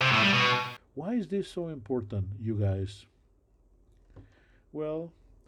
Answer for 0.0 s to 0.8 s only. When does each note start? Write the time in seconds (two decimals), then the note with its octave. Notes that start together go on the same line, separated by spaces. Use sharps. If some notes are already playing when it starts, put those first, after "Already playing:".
0.01 C3
0.12 A2
0.22 G3
0.33 B2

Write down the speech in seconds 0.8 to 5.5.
Why is this so important, you guys? Well,